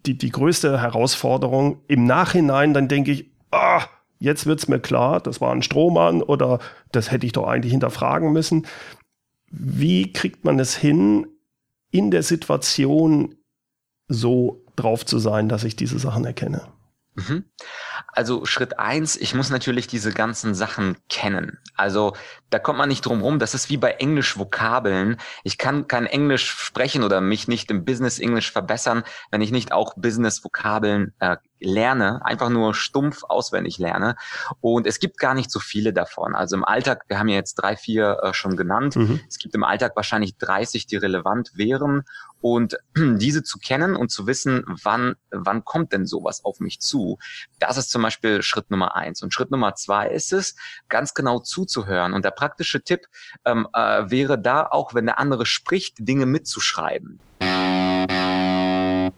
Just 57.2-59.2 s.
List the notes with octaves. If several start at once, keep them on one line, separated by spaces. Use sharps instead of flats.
F#2
F#2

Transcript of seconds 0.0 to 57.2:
die, die größte Herausforderung. Im Nachhinein dann denke ich, ah, jetzt wird's mir klar, das war ein Strohmann oder das hätte ich doch eigentlich hinterfragen müssen. Wie kriegt man es hin, in der Situation so drauf zu sein, dass ich diese Sachen erkenne? Mhm. Also Schritt eins, ich muss natürlich diese ganzen Sachen kennen. Also da kommt man nicht drum rum. Das ist wie bei Englisch-Vokabeln. Ich kann kein Englisch sprechen oder mich nicht im Business-Englisch verbessern, wenn ich nicht auch Business-Vokabeln äh, lerne, einfach nur stumpf auswendig lerne. Und es gibt gar nicht so viele davon. Also im Alltag, wir haben ja jetzt drei, vier äh, schon genannt. Mhm. Es gibt im Alltag wahrscheinlich 30, die relevant wären. Und diese zu kennen und zu wissen, wann, wann kommt denn sowas auf mich zu, das ist zum Beispiel Schritt Nummer eins. Und Schritt Nummer zwei ist es, ganz genau zuzuhören. Und der praktische Tipp ähm, äh, wäre da auch, wenn der andere spricht, Dinge mitzuschreiben.